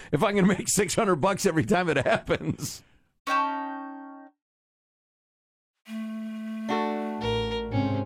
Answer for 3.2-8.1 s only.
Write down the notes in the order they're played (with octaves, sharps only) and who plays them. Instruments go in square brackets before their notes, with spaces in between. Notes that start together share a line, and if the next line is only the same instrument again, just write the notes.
[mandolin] C#4 D#4 G5 A5
[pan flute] A3
[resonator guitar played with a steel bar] D4 F#4 A4
[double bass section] A1 [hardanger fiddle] A#4
[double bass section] G#2 C3 C4 [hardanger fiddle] C#4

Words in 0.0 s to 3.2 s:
If I'm going to make six hundred bucks every time it happens.